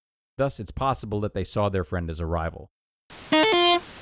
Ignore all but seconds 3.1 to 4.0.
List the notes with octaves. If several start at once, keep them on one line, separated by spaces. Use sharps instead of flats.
D#4
A4
F4